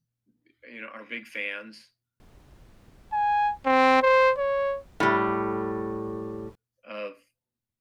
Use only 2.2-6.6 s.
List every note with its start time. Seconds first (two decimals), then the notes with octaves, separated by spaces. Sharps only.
3.13 G#5
3.65 C4
4.02 C5
4.38 C#5
5.00 A2 G3